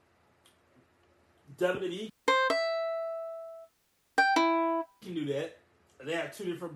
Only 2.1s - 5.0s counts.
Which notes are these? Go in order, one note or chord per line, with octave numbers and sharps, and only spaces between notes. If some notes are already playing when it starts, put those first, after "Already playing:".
C5
E5
G5
E4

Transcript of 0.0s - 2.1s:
WWE